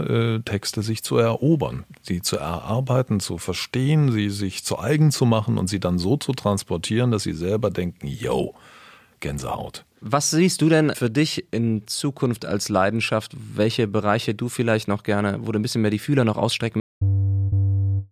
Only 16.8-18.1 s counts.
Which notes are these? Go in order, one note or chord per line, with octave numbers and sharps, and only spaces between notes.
G2
G2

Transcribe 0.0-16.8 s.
äh, Texte sich zu erobern, sie zu erarbeiten, zu verstehen, sie sich zu eigen zu machen und sie dann so zu transportieren, dass sie selber denken, yo, Gänsehaut. Was siehst du denn für dich in Zukunft als Leidenschaft? Welche Bereiche du vielleicht noch gerne, wo du ein bisschen mehr die Fühler noch ausstrecken